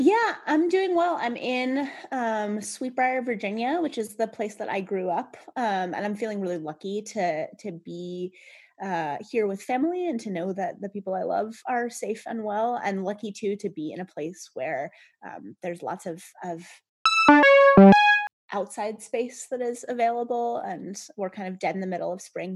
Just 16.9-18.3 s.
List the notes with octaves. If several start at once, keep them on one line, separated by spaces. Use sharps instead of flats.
E6
D4
C#5
G3
G#5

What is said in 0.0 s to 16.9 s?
Yeah, I'm doing well. I'm in um, Sweet Briar, Virginia, which is the place that I grew up, um, and I'm feeling really lucky to to be uh, here with family and to know that the people I love are safe and well, and lucky too to be in a place where um, there's lots of of